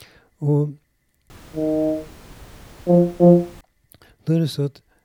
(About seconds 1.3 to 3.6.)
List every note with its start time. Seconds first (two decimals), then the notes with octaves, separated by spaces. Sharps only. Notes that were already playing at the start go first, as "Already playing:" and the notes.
1.55 D#3
2.87 F3
3.20 F3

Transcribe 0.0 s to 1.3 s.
Och